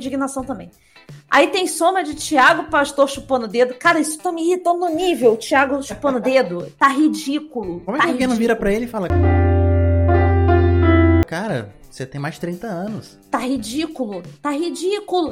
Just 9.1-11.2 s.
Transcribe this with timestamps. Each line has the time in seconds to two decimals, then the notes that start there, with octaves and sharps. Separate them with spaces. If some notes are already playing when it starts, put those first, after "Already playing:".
Already playing: F2 D4 F4
9.23 G4
10.08 F4
10.14 G4
10.48 F4
10.82 E4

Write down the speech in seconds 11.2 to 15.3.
cara, você tem mais de 30 anos? Tá ridículo. Tá ridículo.